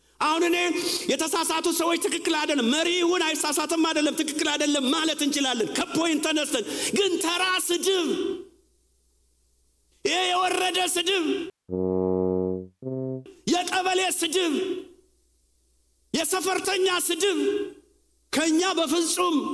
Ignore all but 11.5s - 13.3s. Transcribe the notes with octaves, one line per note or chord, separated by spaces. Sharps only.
F#2
C3